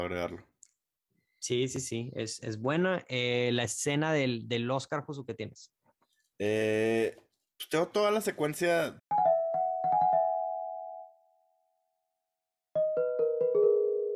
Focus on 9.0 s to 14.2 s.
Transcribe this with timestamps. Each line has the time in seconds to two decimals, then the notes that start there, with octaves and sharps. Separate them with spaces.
9.11 G#5
9.18 F#5
9.25 E5
9.54 F#5
9.84 F#5
9.92 G#5
10.01 F#5
10.13 E5
12.75 D#5
12.97 B4
13.19 A#4
13.41 B4
13.55 G#4
13.63 A#4